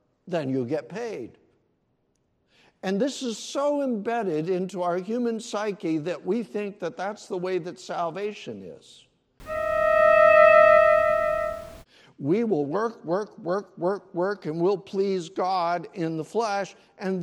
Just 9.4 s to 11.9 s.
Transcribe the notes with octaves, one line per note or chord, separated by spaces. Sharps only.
D#5 E5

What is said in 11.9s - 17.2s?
We will work, work, work, work, work, and we'll please God in the flesh, and